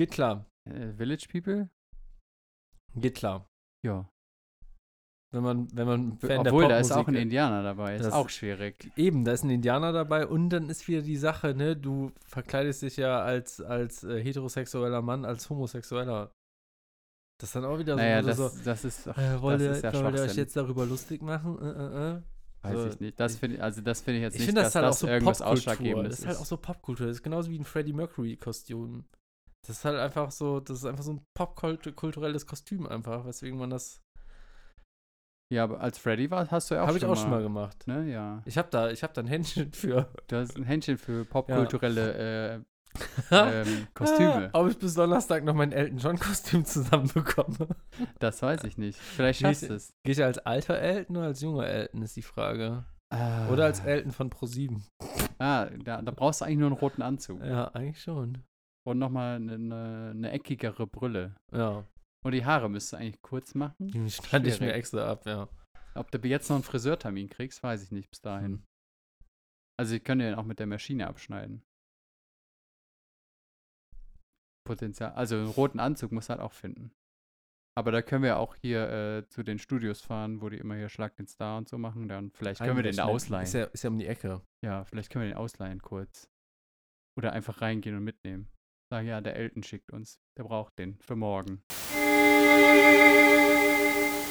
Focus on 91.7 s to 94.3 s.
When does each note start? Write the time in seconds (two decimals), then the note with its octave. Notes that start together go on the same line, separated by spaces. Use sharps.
91.93 D4 G#4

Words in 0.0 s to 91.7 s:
Geht klar. Äh, Village People? Geht klar. Ja. Wenn man, wenn man Fan Obwohl, der da ist auch ein Indianer dabei. Ist Das- auch schwierig. Eben, da ist ein Indianer dabei und dann ist wieder die Sache, ne, du verkleidest dich ja als, als äh, heterosexueller Mann, als homosexueller. Das ist dann auch wieder so, Naja, das, so das ist doch. äh, wollt ihr, das ist ja wollt ihr euch jetzt darüber lustig machen? Äh, äh, äh. Weiß so- ich nicht. Das finde also das finde ich jetzt Ich nicht, finde das dass halt auch das so irgendwas Popkultur. Ausschlaggebendes Das ist halt auch so Popkultur. Das ist genauso wie ein Freddie Mercury-Kostüm. Das ist halt einfach so, das ist einfach so ein popkulturelles Kostüm einfach, weswegen man das Ja, aber als Freddy war, hast du ja auch Habe schon ich auch schon mal gemacht. Ne, ja. Ich habe da, ich hab da ein Händchen für. Du hast ein Händchen für popkulturelle äh, ähm, Kostüme. Ob ich bis Donnerstag noch mein Elton John Kostüm zusammenbekomme. Das weiß ich nicht. Vielleicht schaffst du es. Gehe ich als alter Elton oder als junger Elton, ist die Frage. Ah. Oder als Elton von Pro7. Ah, da, da brauchst du eigentlich nur einen roten Anzug. Ja, eigentlich schon. Und nochmal eine, eine, eine eckigere Brille. Ja. Und die Haare müsstest du eigentlich kurz machen. Die schneide ich mir extra ab, ja. Ob du jetzt noch einen Friseurtermin kriegst, weiß ich nicht bis dahin. Hm. Also ich könnte den auch mit der Maschine abschneiden. Potenzial. Also einen roten Anzug muss halt auch finden. Aber da können wir auch hier äh, zu den Studios fahren, wo die immer hier Schlag den Star und so machen. Dann vielleicht können wir den ausleihen. Ist ja, ist ja um die Ecke. Ja, vielleicht können wir den ausleihen kurz. Oder einfach reingehen und mitnehmen. Sagen, ja, der Elton schickt uns. Der braucht den für morgen.